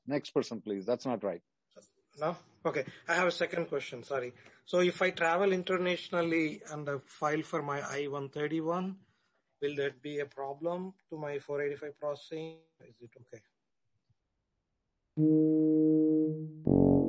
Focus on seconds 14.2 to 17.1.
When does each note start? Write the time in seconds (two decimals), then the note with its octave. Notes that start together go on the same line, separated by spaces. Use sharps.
15.18 D#3
16.66 F#1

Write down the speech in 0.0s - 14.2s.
Next person, please. That's not right. No? Okay. I have a second question. Sorry. So if I travel internationally and I file for my I-131, will that be a problem to my 485 processing? Is it okay?